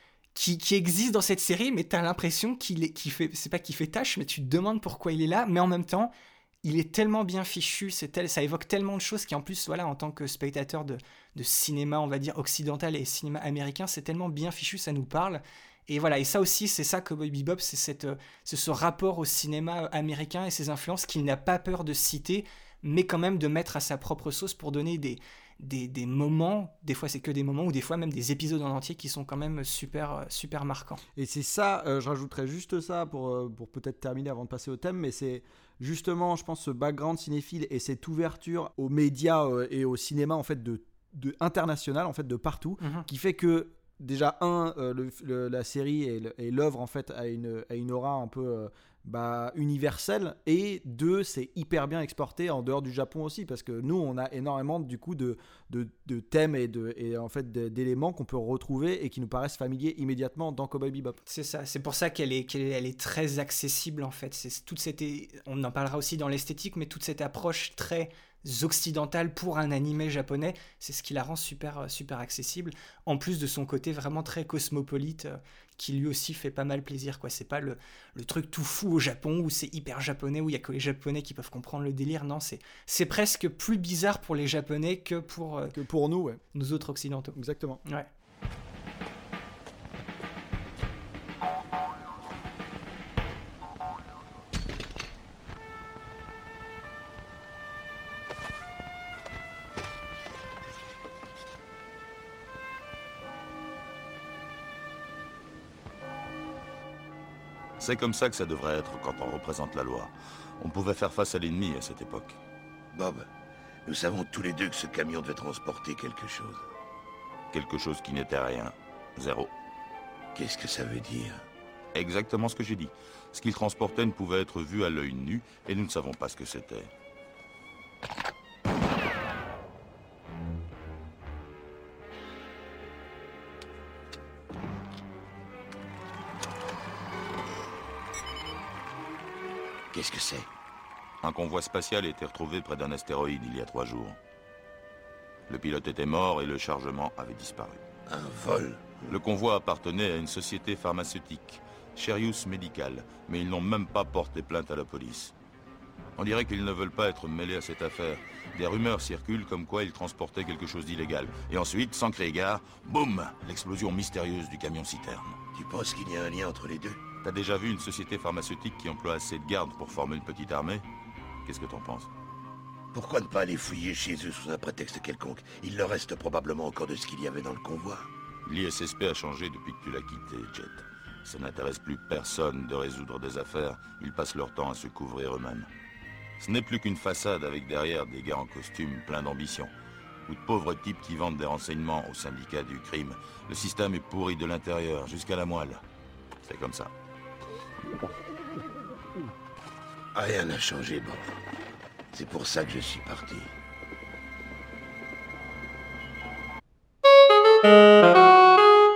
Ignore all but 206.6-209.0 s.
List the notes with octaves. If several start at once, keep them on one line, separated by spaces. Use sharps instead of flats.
C#5
G#4
A4
G#3
F3
F#4
G#4